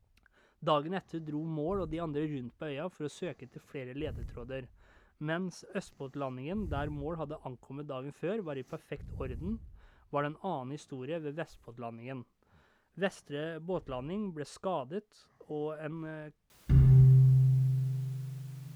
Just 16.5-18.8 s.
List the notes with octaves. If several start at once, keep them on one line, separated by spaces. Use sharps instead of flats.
C3 D#3